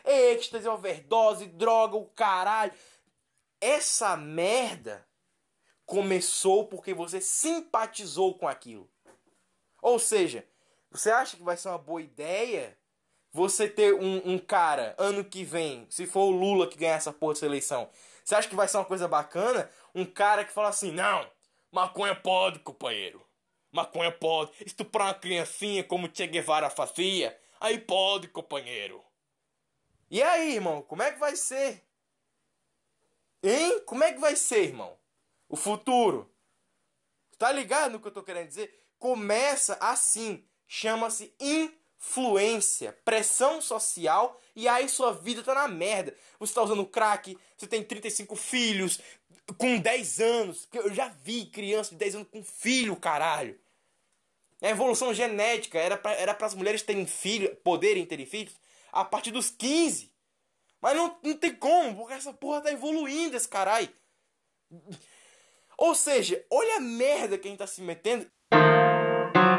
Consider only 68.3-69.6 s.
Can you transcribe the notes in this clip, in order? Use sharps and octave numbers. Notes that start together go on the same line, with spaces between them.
D#3 F3 A3 A#3
F3 F#3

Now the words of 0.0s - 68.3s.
êxtase, overdose, droga, o caralho. Essa merda começou porque você simpatizou com aquilo. Ou seja, você acha que vai ser uma boa ideia você ter um, um, cara ano que vem, se for o Lula que ganhar essa porra dessa eleição, você acha que vai ser uma coisa bacana? Um cara que fala assim: não, maconha pode, companheiro. Maconha pode. Estuprar uma criancinha como Che Guevara fazia, aí pode, companheiro. E aí, irmão, como é que vai ser? Hein? Como é que vai ser, irmão? o futuro. Tá ligado no que eu tô querendo dizer? Começa assim, chama-se influência, pressão social e aí sua vida tá na merda. Você tá usando crack, você tem 35 filhos com 10 anos. Eu já vi criança de 10 anos com filho, caralho. É evolução genética era para era as mulheres terem filho, poderem ter filhos a partir dos 15. Mas não, não tem como, porque essa porra tá evoluindo esse caralho. Ou seja, olha a merda que a gente tá se metendo.